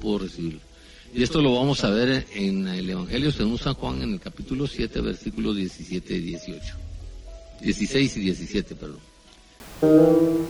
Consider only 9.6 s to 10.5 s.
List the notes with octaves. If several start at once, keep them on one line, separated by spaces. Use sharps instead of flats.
D#3
E3